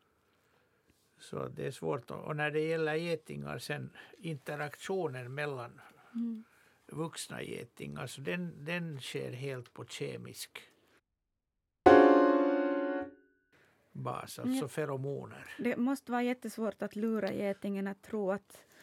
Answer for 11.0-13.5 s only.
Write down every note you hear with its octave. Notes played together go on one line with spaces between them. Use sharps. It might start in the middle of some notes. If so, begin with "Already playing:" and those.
C#4 D4 F4 F#4 G#4 C5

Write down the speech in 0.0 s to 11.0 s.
Så att det är svårt. Och när det gäller getingar sen interaktionen mellan mm. vuxna getingar, så den, den sker helt på kemisk